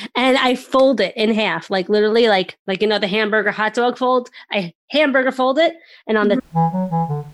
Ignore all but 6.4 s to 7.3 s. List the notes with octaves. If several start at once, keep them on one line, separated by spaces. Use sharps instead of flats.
E3
F#3
E3
D3